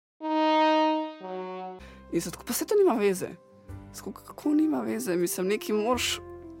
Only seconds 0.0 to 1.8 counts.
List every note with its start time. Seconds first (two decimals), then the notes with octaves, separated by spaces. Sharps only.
0.22 D#4
1.21 F#3